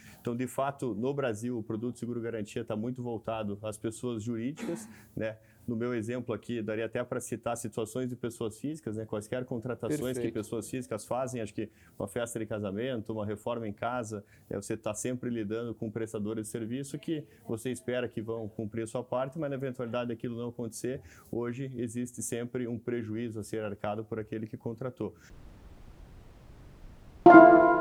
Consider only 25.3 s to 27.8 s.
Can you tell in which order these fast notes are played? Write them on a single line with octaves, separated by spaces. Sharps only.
F4 F5 E4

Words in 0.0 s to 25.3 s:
Então, de fato, no Brasil, o produto seguro garantia está muito voltado às pessoas jurídicas, né? no meu exemplo aqui, daria até para citar situações de pessoas físicas, né, quaisquer contratações Perfeito. que pessoas físicas fazem, acho que uma festa de casamento, uma reforma em casa, é, você está sempre lidando com prestadores de serviço que você espera que vão cumprir a sua parte, mas na eventualidade aquilo não acontecer, hoje existe sempre um prejuízo a ser arcado por aquele que contratou.